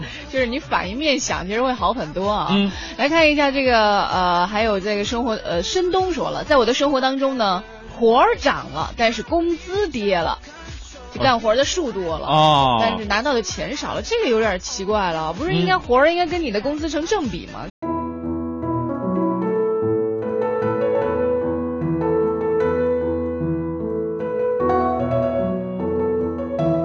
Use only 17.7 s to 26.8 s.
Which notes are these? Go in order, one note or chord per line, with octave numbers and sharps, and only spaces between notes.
E2 E4
E2
B2 E4
C#4
F#3
E4
A3 A4
A2
A3 B4
A4
A2 B4
C#5
A4
E2 B4
E2
E3 B4
A4
A3
A4
E2 B4
E2
E3
A3
A3 B4
B4
E2 F#4
F#5
E5
B2 C#5
E5
C#5
F#3
E2 A4
A4
E2
C#5
E3 E5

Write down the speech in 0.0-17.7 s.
就是你反一面想，其实会好很多啊。嗯，来看一下这个呃，还有这个生活呃，申东说了，在我的生活当中呢，活儿涨了，但是工资跌了，干活的数多了。哦但是拿到的钱少了，这个有点奇怪了，不是应该活儿应该跟你的工资成正比吗？